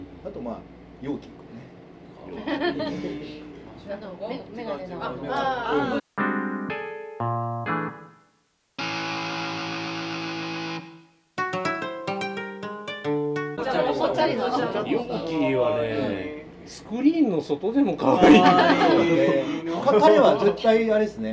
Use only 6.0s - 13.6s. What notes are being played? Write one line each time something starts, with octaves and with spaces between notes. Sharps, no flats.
G3 G#3 C4 D4 F#4
G#4 A4 D5 G#5
A#2
E3 A3 D4 G#4
E3 C#4
F#4
F#3
E4
C5
G3
G5
A#4
G#3
D5
D3
F#4